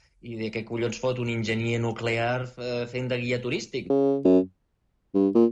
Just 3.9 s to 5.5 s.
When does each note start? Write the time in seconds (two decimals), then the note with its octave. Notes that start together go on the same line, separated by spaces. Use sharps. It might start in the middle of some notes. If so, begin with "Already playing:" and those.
Already playing: C#3
4.25 F#2
5.15 G2
5.35 A#2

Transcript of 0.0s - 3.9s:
i de què collons fot un enginyer nuclear eh, fent de guia turístic?